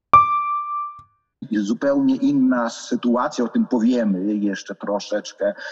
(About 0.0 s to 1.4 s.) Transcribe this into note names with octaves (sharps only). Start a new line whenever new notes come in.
D6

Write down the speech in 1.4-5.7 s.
zupełnie inna sytuacja, o tym powiemy jeszcze troszeczkę